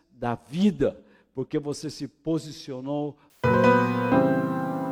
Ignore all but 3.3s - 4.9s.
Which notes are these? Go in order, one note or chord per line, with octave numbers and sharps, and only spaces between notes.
A#2 F#3 B4
C5
B3 B4
C#3 E3 G3 C4 C5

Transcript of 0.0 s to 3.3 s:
da vida, porque você se posicionou